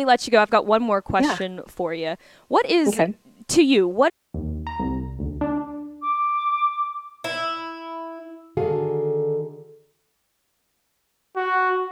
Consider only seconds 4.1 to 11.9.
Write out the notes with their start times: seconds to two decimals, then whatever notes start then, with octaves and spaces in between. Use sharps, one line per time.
4.34 D#2
4.67 A#5
4.79 C2
5.19 D2
5.41 D4
6.02 D6
7.24 E4
8.57 D3 D#3 F#4 G#4 A4 F5
11.36 F#4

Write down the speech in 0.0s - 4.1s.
let you go, I've got one more question for you. What is, Okay. to you, what